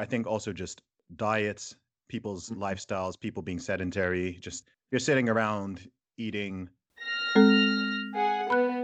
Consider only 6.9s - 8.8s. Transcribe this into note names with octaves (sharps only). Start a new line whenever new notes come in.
F6 A#6
G#3 C4 A4
G#4 F#5
B3 B5 F#6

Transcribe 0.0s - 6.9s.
I think also just diets, people's Mhm. lifestyles, people being sedentary. Just you're sitting around eating